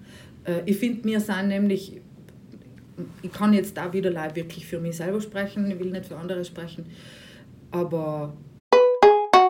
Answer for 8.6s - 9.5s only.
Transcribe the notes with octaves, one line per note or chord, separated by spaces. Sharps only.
B4
G#4
F#4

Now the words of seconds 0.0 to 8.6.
Äh, ich finde, wir sind nämlich, ich kann jetzt da wieder wirklich für mich selber sprechen, ich will nicht für andere sprechen, aber